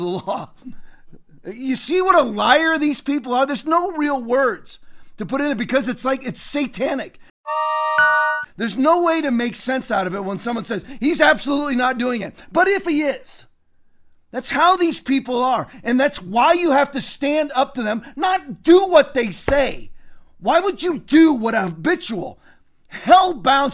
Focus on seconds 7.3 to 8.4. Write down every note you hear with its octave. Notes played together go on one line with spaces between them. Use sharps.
D#5 A#5 D6
F#6